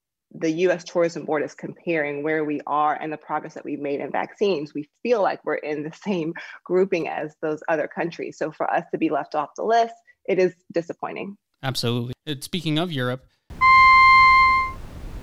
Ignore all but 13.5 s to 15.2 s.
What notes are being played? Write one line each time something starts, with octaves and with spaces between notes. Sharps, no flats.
C6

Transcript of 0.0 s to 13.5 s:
the US Tourism Board is comparing where we are and the progress that we've made in vaccines, we feel like we're in the same grouping as those other countries. So for us to be left off the list, it is disappointing. Absolutely. Speaking of Europe,